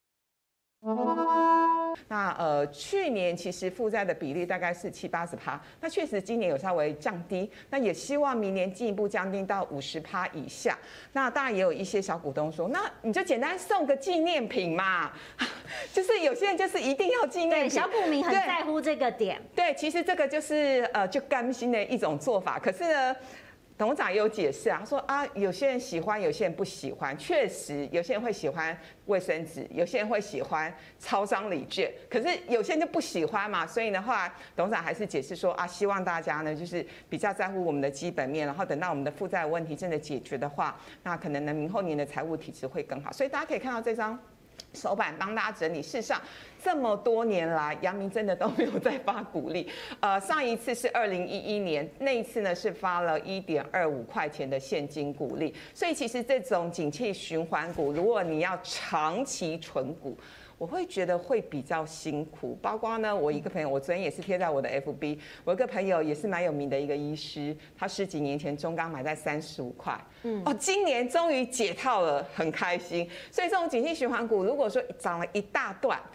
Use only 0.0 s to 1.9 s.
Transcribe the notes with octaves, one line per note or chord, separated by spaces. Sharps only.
A3
B3
E4
E4
E4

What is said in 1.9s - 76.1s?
那呃，去年其实负债的比例大概是七八十趴，那确实今年有稍微降低，那也希望明年进一步降低到五十趴以下。那当然也有一些小股东说，那你就简单送个纪念品嘛，就是有些人就是一定要纪念品。小股民很在乎这个点。对，对，其实这个就是呃，就甘心的一种做法。可是呢。董事长也有解释啊，他说啊，有些人喜欢，有些人不喜欢。确实，有些人会喜欢卫生纸，有些人会喜欢超商礼券，可是有些人就不喜欢嘛。所以呢，后来董事长还是解释说啊，希望大家呢，就是比较在乎我们的基本面，然后等到我们的负债问题真的解决的话，那可能呢，明后年的财务体质会更好。所以大家可以看到这张。手板帮大家整理。事实上，这么多年来，阳明真的都没有再发股利。呃，上一次是二零一一年，那一次呢是发了一点二五块钱的现金股利。所以，其实这种景气循环股，如果你要长期存股，我会觉得会比较辛苦，包括呢，我一个朋友，我昨天也是贴在我的 FB，我一个朋友也是蛮有名的一个医师，他十几年前中钢买在三十五块，嗯，哦，今年终于解套了，很开心。所以这种景气循环股，如果说涨了一大段，